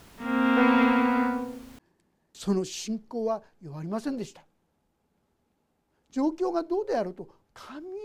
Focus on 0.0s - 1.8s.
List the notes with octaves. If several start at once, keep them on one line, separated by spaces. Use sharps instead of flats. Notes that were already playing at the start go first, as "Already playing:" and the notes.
A#3 C4
B3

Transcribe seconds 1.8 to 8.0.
その信仰は弱りませんでした。状況がどうであると神